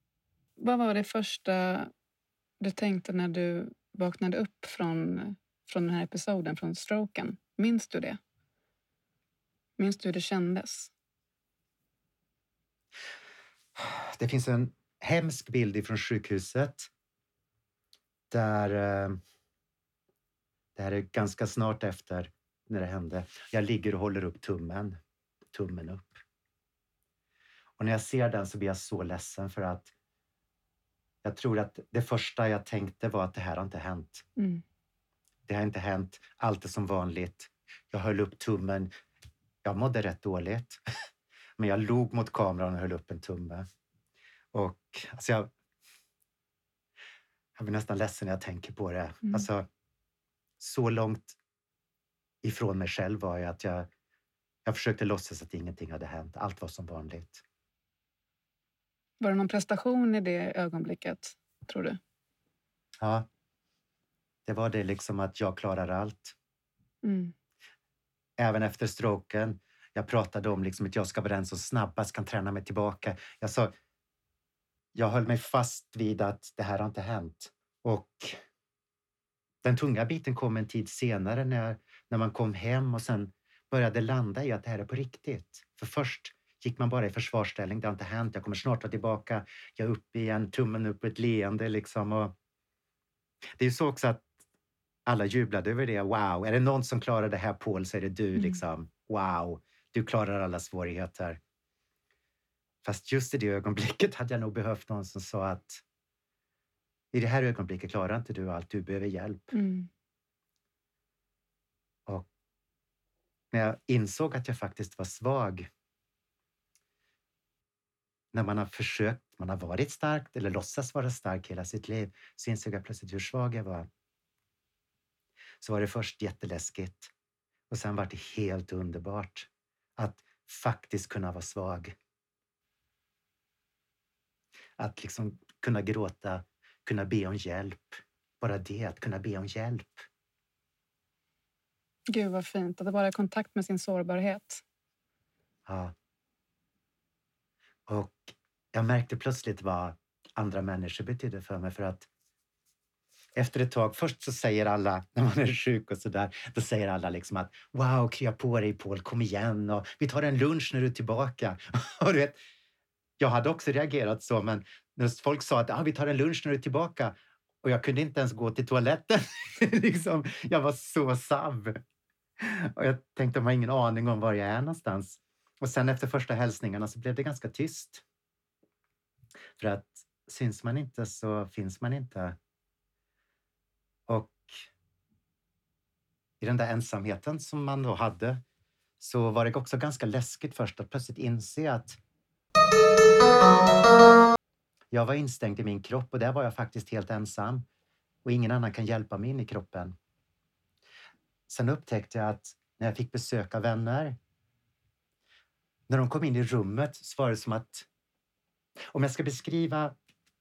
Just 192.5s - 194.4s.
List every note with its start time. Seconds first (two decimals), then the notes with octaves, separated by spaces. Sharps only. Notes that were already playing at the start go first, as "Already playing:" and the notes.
192.55 D#5
192.72 A4
192.98 A4
193.20 B3
193.41 F#3
193.67 E5
193.84 A#3
193.99 A#3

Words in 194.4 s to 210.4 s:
jag var instängd i min kropp och där var jag faktiskt helt ensam och ingen annan kan hjälpa mig in i kroppen. Sen upptäckte jag att när jag fick besöka vänner, när de kom in i rummet så var det som att, om jag ska beskriva,